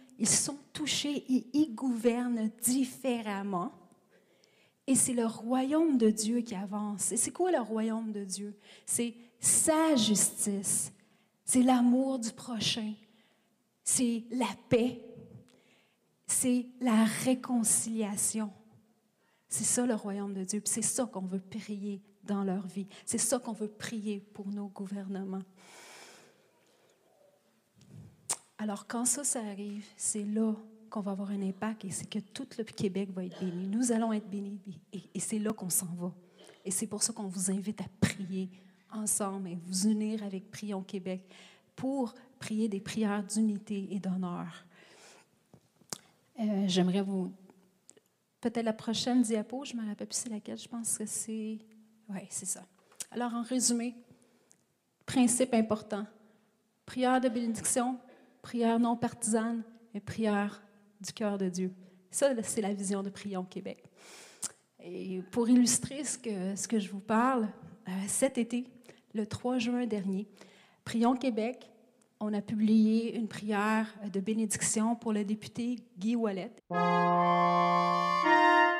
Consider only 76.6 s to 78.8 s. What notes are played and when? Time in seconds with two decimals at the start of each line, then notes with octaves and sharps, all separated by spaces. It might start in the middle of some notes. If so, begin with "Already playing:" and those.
76.72 F3 G#4
77.13 D5 C6 C#6
78.24 D#4 F4 A#5